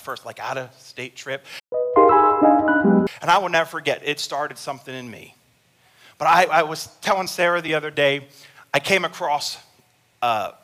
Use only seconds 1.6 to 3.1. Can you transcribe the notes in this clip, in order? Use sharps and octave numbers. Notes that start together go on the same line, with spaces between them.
B4 D#5
D#4 G4 G#4 A#4 F5 C6
G#5 B5 E6
D4 D#4 D#5 F5 G#5
D4 B5 F#6
F#3 G#3 B3 G4